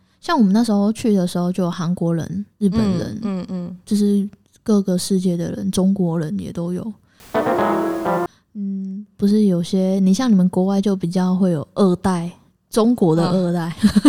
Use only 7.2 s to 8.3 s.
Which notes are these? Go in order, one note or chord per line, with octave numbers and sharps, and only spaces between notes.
A3 B3 D4
D#4
A#3 C4
F4
F#3 G#3 E4
F3 G3 F4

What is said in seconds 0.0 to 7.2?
像我们那时候去的时候，就有韩国人、日本人，嗯嗯。就是各个世界的人，中国人也都有。